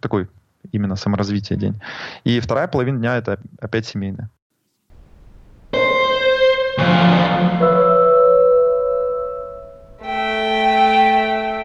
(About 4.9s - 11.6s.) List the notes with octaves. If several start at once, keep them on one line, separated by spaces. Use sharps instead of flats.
C5
D2 F3
B4 C#5 E5 E6
A3 G5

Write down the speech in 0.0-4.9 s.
Такой именно саморазвитие день. И вторая половина дня это опять семейная.